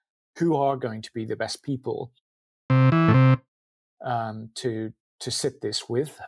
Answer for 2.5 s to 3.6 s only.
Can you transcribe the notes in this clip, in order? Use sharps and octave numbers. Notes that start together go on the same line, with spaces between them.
C3
E3
A2
C3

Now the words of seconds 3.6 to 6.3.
um, to to sit this with.